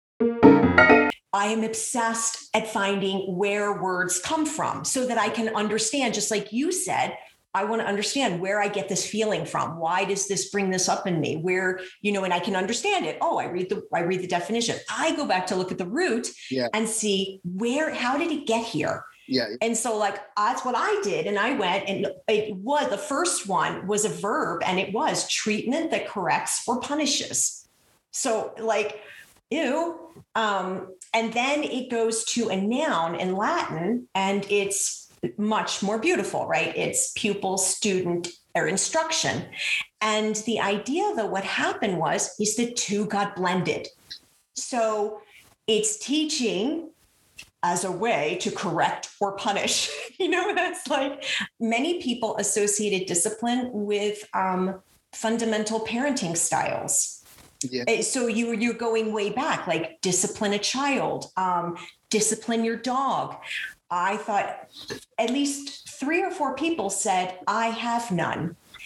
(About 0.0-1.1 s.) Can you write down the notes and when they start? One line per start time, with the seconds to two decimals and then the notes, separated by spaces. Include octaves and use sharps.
0.20 A#3
0.43 C#3 G3 C#4 D#4 A4 A#4
0.63 F2
0.78 D#5 F#5 A5 F6 A#6 C#7
0.89 B3 D4 A4 F5 A#6 D#7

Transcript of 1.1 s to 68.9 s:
I am obsessed at finding where words come from so that I can understand, just like you said, I want to understand where I get this feeling from. Why does this bring this up in me? Where, you know, and I can understand it. Oh, I read the I read the definition. I go back to look at the root yeah. and see where how did it get here? Yeah. And so like that's what I did. And I went and it was the first one was a verb and it was treatment that corrects or punishes. So like ew. Um, and then it goes to a noun in Latin and it's much more beautiful, right? It's pupil, student, or instruction. And the idea, though, what happened was is the two got blended. So it's teaching as a way to correct or punish. you know, that's like many people associated discipline with um, fundamental parenting styles. Yeah. Eh, so you you're going way back, like discipline a child, um, discipline your dog. I thought at least three or four people said, I have none.